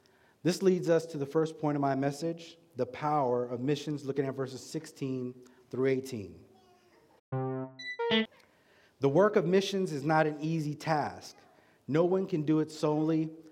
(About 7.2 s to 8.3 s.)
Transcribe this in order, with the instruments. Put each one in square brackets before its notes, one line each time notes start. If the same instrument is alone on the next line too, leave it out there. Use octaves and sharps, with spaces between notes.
[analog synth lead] C3
B6
A#4
[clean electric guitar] A3